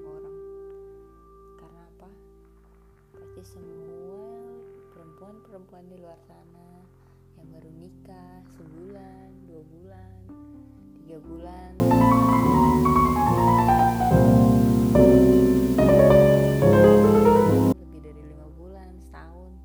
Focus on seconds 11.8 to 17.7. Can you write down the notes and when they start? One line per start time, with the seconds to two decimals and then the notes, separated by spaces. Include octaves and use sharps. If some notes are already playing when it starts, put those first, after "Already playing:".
Already playing: A#2 F3 A3 C4
11.91 A5
12.01 B5
12.11 C#6
12.22 C#6
12.29 B5
12.33 C6
12.43 D#2 D3 F#3 B3 B5
12.54 A#5
12.63 B5
12.85 C#6
12.96 C#6
13.05 C6
13.16 G#5
13.27 A#2 F3 A#3 A5
13.38 A#5
13.48 B5
13.58 A5
13.68 G5
13.79 G5
14.00 F#5
14.11 C2 A#2 F3 A#3 C5
14.94 C2 B2 F#3 A3 C4 D5
15.78 C#2 C#3 F#3 D#5
15.89 D5
15.99 C#5
16.10 D5
16.62 G#2 C#5
16.64 F3 G#3
16.73 C5
16.84 G#4
17.04 A4
17.15 A4
17.25 A#4
17.36 B4
17.46 G#2 F3 G#3 C4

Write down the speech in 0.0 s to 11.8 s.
orang. Karena apa? Pasti semua perempuan-perempuan di luar sana yang baru nikah sebulan dua bulan tiga bulan